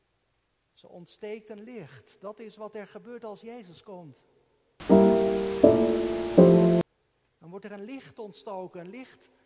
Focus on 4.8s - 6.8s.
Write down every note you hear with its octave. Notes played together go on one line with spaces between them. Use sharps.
G3 A#3 E4
A#2 A3 E4 A4 D5
F3 A3 E4 G4 C5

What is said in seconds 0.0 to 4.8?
Ze ontsteekt een licht. Dat is wat er gebeurt als Jezus komt.